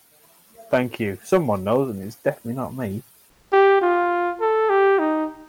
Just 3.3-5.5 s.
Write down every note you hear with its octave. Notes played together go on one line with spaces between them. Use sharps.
G4
F4
A4
G4
D#4